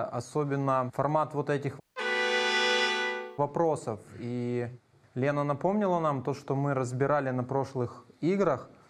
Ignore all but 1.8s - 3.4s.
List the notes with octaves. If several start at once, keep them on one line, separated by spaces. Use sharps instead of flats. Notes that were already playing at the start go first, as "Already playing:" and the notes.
A3 B3 F#4 G4 B4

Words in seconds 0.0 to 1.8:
особенно формат вот этих